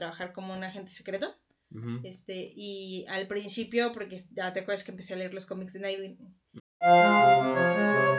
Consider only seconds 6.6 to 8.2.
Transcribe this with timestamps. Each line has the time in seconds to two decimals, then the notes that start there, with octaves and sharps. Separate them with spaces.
6.83 F3 F5
7.01 G#3
7.19 C3
7.37 C3
7.55 F3 C#5
7.74 G#3
7.91 C3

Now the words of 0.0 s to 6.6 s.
trabajar como un agente secreto. Este, y al principio, porque ya te acuerdas que empecé a leer los cómics de Nightwing.